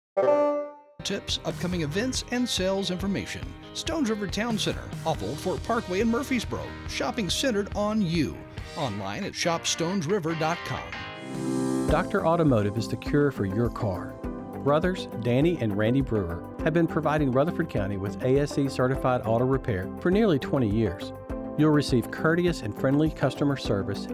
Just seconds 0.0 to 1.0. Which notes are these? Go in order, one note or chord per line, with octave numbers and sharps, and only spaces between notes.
G3
C3
D4